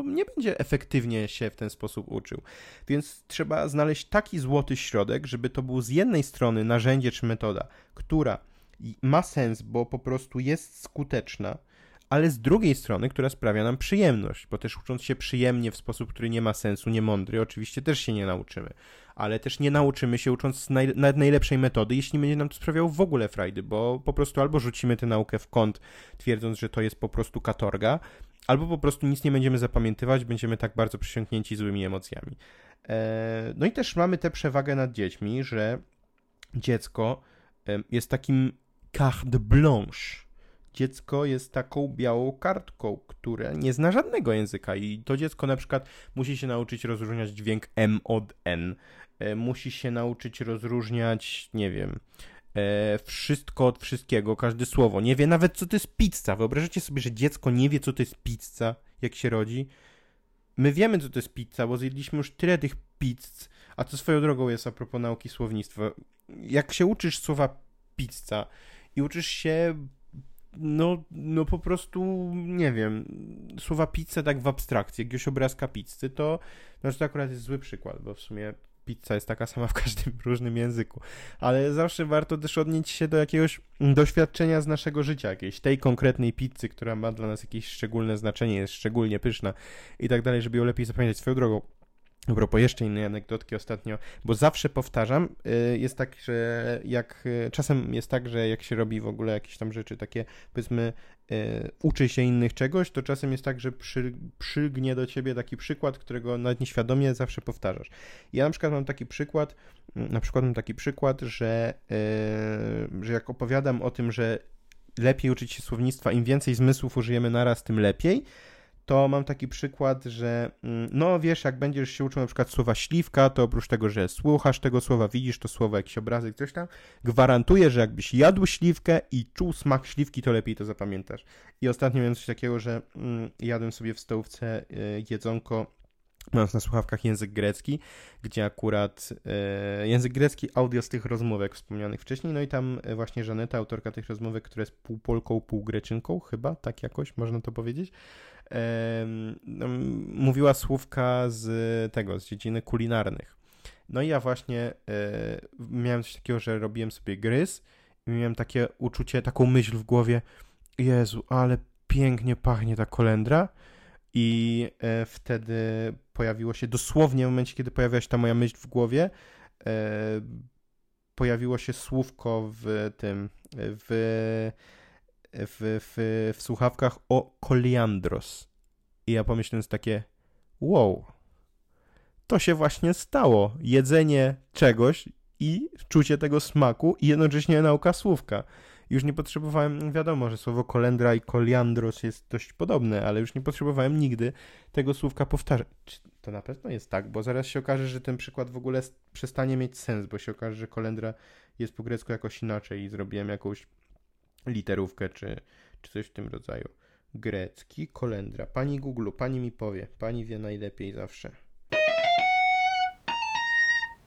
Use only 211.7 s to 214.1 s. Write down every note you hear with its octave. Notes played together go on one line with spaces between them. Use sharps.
D#5
E5
E5
F5
F#5
A#5
A5
A#5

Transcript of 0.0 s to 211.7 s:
nie będzie efektywnie się w ten sposób uczył. Więc trzeba znaleźć taki złoty środek, żeby to był z jednej strony narzędzie czy metoda, która ma sens, bo po prostu jest skuteczna, ale z drugiej strony, która sprawia nam przyjemność, bo też ucząc się przyjemnie w sposób, który nie ma sensu, nie mądry, oczywiście też się nie nauczymy, ale też nie nauczymy się ucząc naj, nawet najlepszej metody, jeśli będzie nam to sprawiało w ogóle frajdy, bo po prostu albo rzucimy tę naukę w kąt, twierdząc, że to jest po prostu katorga, albo po prostu nic nie będziemy zapamiętywać, będziemy tak bardzo przysiągnięci złymi emocjami. Eee, no i też mamy tę przewagę nad dziećmi, że dziecko jest takim carte blanche, dziecko jest taką białą kartką, które nie zna żadnego języka i to dziecko na przykład musi się nauczyć rozróżniać dźwięk M od N, e, musi się nauczyć rozróżniać, nie wiem, e, wszystko od wszystkiego, każde słowo. Nie wie nawet, co to jest pizza. Wyobrażacie sobie, że dziecko nie wie, co to jest pizza, jak się rodzi? My wiemy, co to jest pizza, bo zjedliśmy już tyle tych pizz, a co swoją drogą jest a propos nauki słownictwa. Jak się uczysz słowa pizza i uczysz się no, no po prostu, nie wiem, słowa pizza tak w abstrakcji, jakiegoś obrazka pizzy, to, znaczy to akurat jest zły przykład, bo w sumie pizza jest taka sama w każdym różnym języku, ale zawsze warto też odnieść się do jakiegoś doświadczenia z naszego życia, jakiejś tej konkretnej pizzy, która ma dla nas jakieś szczególne znaczenie, jest szczególnie pyszna i tak dalej, żeby ją lepiej zapamiętać swoją drogą. A propos jeszcze innej anegdotki ostatnio, bo zawsze powtarzam, y, jest tak, że jak y, czasem jest tak, że jak się robi w ogóle jakieś tam rzeczy takie, powiedzmy, y, uczy się innych czegoś, to czasem jest tak, że przy, przygnie do ciebie taki przykład, którego nawet nieświadomie zawsze powtarzasz. Ja na przykład mam taki przykład, na przykład mam taki przykład, że, że jak opowiadam o tym, że lepiej uczyć się słownictwa, im więcej zmysłów użyjemy naraz, tym lepiej, to mam taki przykład, że mm, no wiesz, jak będziesz się uczył na przykład słowa śliwka, to oprócz tego, że słuchasz tego słowa, widzisz to słowo, jakiś obrazek, coś tam, gwarantuję, że jakbyś jadł śliwkę i czuł smak śliwki, to lepiej to zapamiętasz. I ostatnio miałem coś takiego, że mm, jadłem sobie w stołówce y, jedzonko mając na słuchawkach język grecki, gdzie akurat e, język grecki, audio z tych rozmówek wspomnianych wcześniej, no i tam e, właśnie Żaneta, autorka tych rozmówek, która jest pół Polką, pół Greczynką, chyba, tak jakoś można to powiedzieć, no, mówiła słówka z tego, z dziedziny kulinarnych. No i ja właśnie e, miałem coś takiego, że robiłem sobie gryz i miałem takie uczucie, taką myśl w głowie, Jezu, ale pięknie pachnie ta kolendra, i e, wtedy pojawiło się dosłownie w momencie, kiedy pojawiła się ta moja myśl w głowie, e, pojawiło się słówko w tym, w, w, w, w słuchawkach o koliandros. I ja pomyślałem takie, wow, to się właśnie stało. Jedzenie czegoś i czucie tego smaku i jednocześnie nauka słówka. Już nie potrzebowałem, wiadomo, że słowo kolendra i koliandros jest dość podobne, ale już nie potrzebowałem nigdy tego słówka powtarzać. To na pewno jest tak, bo zaraz się okaże, że ten przykład w ogóle przestanie mieć sens, bo się okaże, że kolendra jest po grecku jakoś inaczej i zrobiłem jakąś literówkę czy, czy coś w tym rodzaju. Grecki, kolendra. Pani Google, pani mi powie. Pani wie najlepiej zawsze.